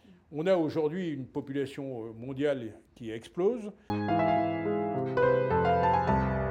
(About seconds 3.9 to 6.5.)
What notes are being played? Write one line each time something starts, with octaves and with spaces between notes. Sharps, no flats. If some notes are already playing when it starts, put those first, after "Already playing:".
Already playing: G#2 G#5
E3 F5
E5
F5
E3
G#3
C3
B4
C3 C5
F2 A4
F5
C3 A5
G#5
C2 A5